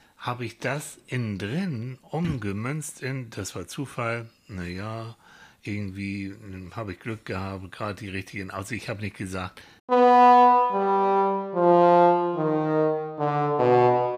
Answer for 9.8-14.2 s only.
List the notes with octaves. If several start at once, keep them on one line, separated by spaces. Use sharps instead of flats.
B3
G3
F3
D#3
D3
B2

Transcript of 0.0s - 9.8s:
habe ich das innen drin umgemünzt in, das war Zufall, naja, irgendwie ähm, habe ich Glück gehabt, gerade die richtigen, also ich habe nicht gesagt,